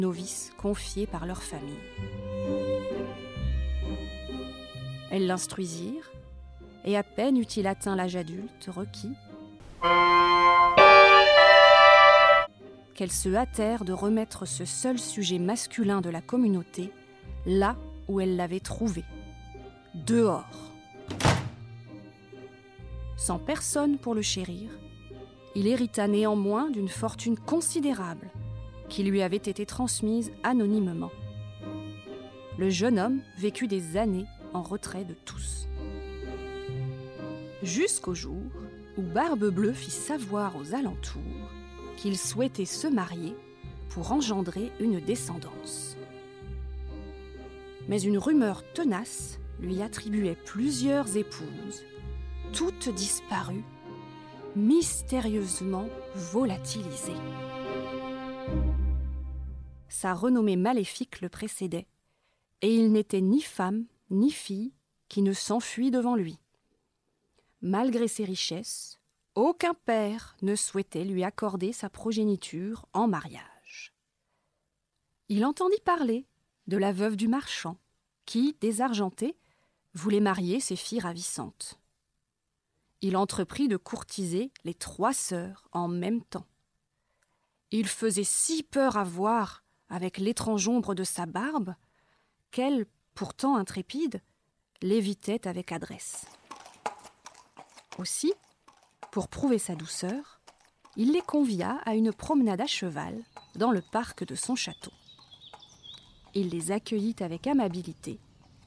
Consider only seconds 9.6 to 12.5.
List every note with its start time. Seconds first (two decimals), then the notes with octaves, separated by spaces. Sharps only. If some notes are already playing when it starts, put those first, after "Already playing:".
9.83 F3 C6
10.78 G4 A#4 D5 G#5
11.38 E5 G5 B5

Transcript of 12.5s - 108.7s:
qu'elles se hâtèrent de remettre ce seul sujet masculin de la communauté là où elles l'avaient trouvé, dehors. Sans personne pour le chérir, il hérita néanmoins d'une fortune considérable qui lui avait été transmise anonymement. Le jeune homme vécut des années en retrait de tous. Jusqu'au jour où Barbe Bleue fit savoir aux alentours qu'il souhaitait se marier pour engendrer une descendance. Mais une rumeur tenace lui attribuait plusieurs épouses, toutes disparues, mystérieusement volatilisées. Sa renommée maléfique le précédait, et il n'était ni femme ni fille qui ne s'enfuit devant lui. Malgré ses richesses, aucun père ne souhaitait lui accorder sa progéniture en mariage. Il entendit parler de la veuve du marchand, qui, désargentée, voulait marier ses filles ravissantes. Il entreprit de courtiser les trois sœurs en même temps. Il faisait si peur à voir avec l'étrange ombre de sa barbe qu'elle, pourtant intrépide, l'évitait avec adresse. Aussi, pour prouver sa douceur, il les convia à une promenade à cheval dans le parc de son château. Il les accueillit avec amabilité,